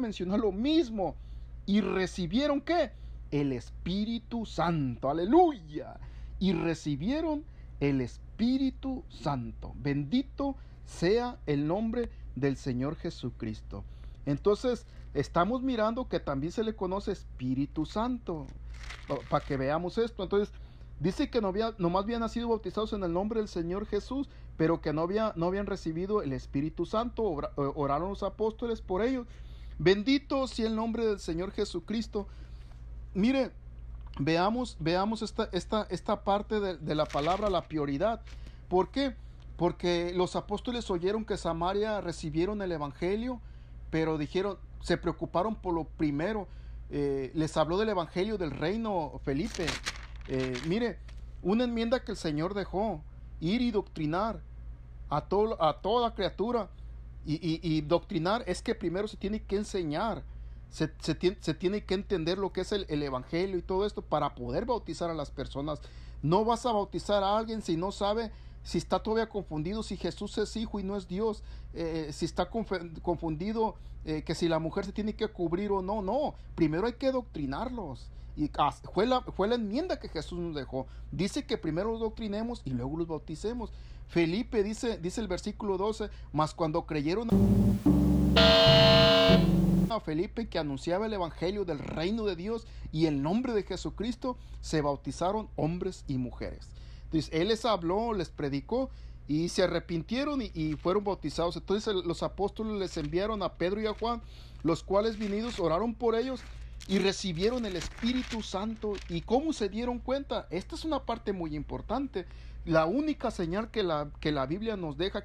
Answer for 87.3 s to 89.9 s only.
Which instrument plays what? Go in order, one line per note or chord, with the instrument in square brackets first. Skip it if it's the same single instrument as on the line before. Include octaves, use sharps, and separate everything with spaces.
[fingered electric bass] A#1 G#2 G3
C#2 F#3 D4
[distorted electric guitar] A#4 E5
[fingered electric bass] E1 C#3
F#1 E3 F#3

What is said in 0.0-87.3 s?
a mencionar lo mismo, y recibieron qué? El Espíritu Santo, aleluya. Y recibieron el Espíritu Santo. Bendito sea el nombre del Señor Jesucristo. Entonces, estamos mirando que también se le conoce Espíritu Santo. Para que veamos esto. Entonces, dice que no había, nomás habían sido bautizados en el nombre del Señor Jesús, pero que no, había, no habían recibido el Espíritu Santo. Oraron los apóstoles por ellos. Bendito sea el nombre del Señor Jesucristo. Mire, veamos, veamos esta, esta, esta parte de, de la palabra, la prioridad. ¿Por qué? Porque los apóstoles oyeron que Samaria recibieron el Evangelio, pero dijeron, se preocuparon por lo primero. Eh, les habló del Evangelio del reino Felipe. Eh, mire, una enmienda que el Señor dejó, ir y doctrinar a, todo, a toda criatura. Y, doctrinar es que primero se tiene que enseñar, se, se, tiene, que entender lo que es el, el, Evangelio y todo esto para poder bautizar a las personas. No vas a bautizar a alguien si no sabe si está todavía confundido si Jesús es hijo y no es Dios, eh, si está confundido eh, que si la mujer se tiene que cubrir o no, no, primero hay que doctrinarlos. Y fue la, fue la enmienda que Jesús nos dejó. Dice que primero los doctrinemos y luego los bauticemos. Felipe dice, dice el versículo 12, mas cuando creyeron